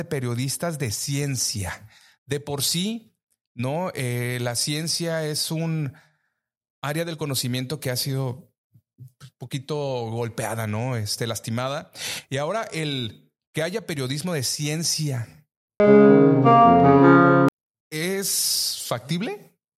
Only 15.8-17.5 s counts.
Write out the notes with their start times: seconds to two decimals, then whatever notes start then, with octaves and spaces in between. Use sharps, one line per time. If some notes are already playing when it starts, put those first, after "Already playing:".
Already playing: G#3
15.88 C#3
16.07 D#3
16.25 C3
16.45 A#3
16.64 F2
16.82 C#3
17.02 F3
17.20 C#3